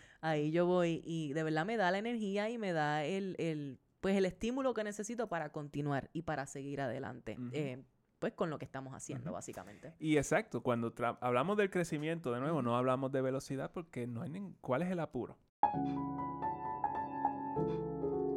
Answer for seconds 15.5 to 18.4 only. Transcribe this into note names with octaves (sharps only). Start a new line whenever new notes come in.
G#5
C#2 C#3 E3 F#5
B5
B5
A5
B5
G#5
A5
G#5
C#2 C#3 E3 A4
G#4
F#4